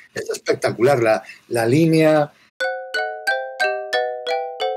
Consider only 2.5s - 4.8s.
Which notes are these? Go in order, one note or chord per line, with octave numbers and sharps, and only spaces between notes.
C5 F#5 F#6
A4 D#5 F#5 F#6
C5 E5 G5 G6
G4 D#5 F#5 G6
B4 D#5 F#5 A6
B4 E5 G5
A4 C5 F#5